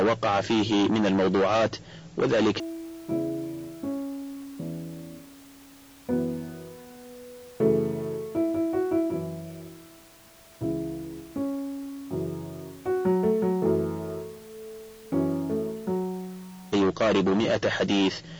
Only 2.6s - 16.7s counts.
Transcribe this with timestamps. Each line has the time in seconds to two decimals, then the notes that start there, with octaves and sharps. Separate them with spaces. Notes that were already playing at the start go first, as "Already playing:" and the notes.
Already playing: E4
3.08 E2 C#3 E3 E4
3.83 C#4
4.59 E2 E3
6.09 F#2 E3 B3
7.60 F#2 C#3 E3 A3
8.35 E4
8.54 E4
8.73 F#4
8.91 E4
9.10 F#2 E3 E4
10.61 C#2 C#3 E3 E4
11.36 C#4
12.11 F#2 C#3 E3
12.86 F#4
13.05 F#3
13.23 A3
13.42 F#3
13.62 F#2 E3 A3
15.12 F#2 E3 C#4
15.50 A3
15.87 F#3